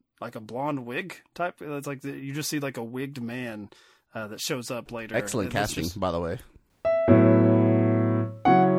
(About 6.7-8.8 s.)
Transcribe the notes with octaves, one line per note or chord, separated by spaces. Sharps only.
E5
A2 F#3 B3 E4
C#3 F#3 C#4 E4 F#5